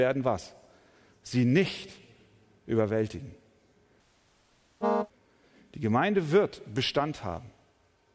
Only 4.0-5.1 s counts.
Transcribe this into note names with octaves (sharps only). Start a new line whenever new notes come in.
G#3 A#3